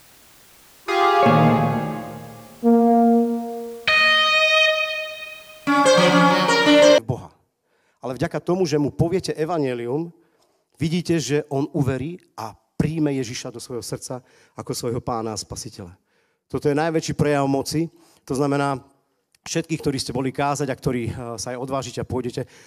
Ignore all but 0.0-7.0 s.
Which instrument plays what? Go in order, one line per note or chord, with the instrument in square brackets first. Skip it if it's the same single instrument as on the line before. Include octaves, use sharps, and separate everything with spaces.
[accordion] F4 G4 [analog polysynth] G#4 F5
[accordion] D2 F3 [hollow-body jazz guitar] A#2 C#5 [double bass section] D#3 A3
[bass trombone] A#3
[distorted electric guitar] D#5
[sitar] C#4
C5
F3
C#4
F#3
A#4
D4
C5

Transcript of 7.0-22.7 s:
v Boha. Ale vďaka tomu, že mu poviete evanelium, vidíte, že on uverí a príjme Ježiša do svojho srdca ako svojho pána a spasiteľa. Toto je najväčší prejav moci. To znamená, všetkých, ktorí ste boli kázať a ktorí eh, sa aj odvážite a pôjdete,